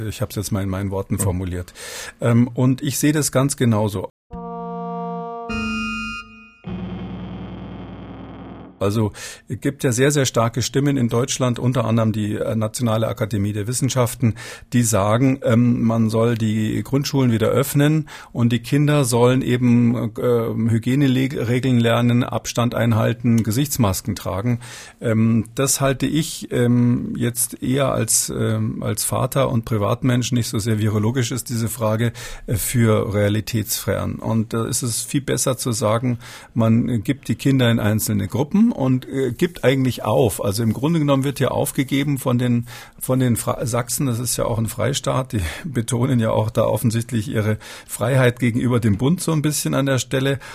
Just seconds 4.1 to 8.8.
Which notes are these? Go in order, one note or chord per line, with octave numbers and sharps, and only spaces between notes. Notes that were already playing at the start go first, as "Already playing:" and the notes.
F3 A#3
G1 D2 A3 D#6 F6
B1 G#2 F3 F#3